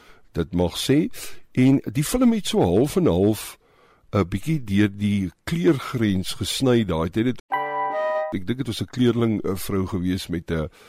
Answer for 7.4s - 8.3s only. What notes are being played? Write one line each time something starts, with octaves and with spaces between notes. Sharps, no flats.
D3 G5 B5
D#5